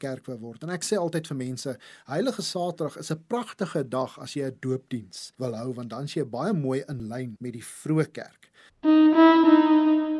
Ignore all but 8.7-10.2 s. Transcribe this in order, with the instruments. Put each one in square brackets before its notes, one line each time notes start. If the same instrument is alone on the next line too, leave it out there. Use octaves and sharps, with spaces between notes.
[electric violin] D#4
E4
D#4